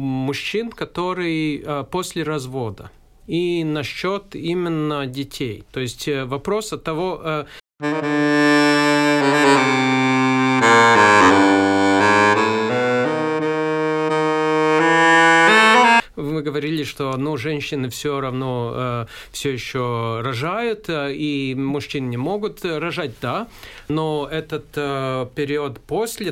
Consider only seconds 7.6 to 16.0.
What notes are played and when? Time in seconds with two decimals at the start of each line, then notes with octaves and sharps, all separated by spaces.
7.82 D3
7.92 D#3
8.02 D3
9.22 C#3
9.33 D3
9.44 C#3
9.56 C3
10.61 A#2
10.96 G#2
11.21 F#2
11.31 G2
12.00 G#2
12.35 A2
12.70 B2
13.05 D#3
13.40 D#3
14.09 D#3
14.79 E3
15.48 A3
15.75 B3
15.84 A#3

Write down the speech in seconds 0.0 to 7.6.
мужчин, которые э, после развода и насчет именно детей. То есть э, вопрос от того, э,